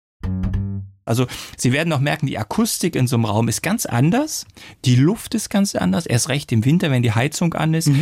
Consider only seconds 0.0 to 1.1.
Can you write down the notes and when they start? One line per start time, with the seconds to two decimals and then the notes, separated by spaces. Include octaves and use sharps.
0.23 F#2
0.43 G#2
0.53 G2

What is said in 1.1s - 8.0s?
Also Sie werden auch merken, die Akustik in so einem Raum ist ganz anders. Die Luft ist ganz anders. Erst recht im Winter, wenn die Heizung an ist.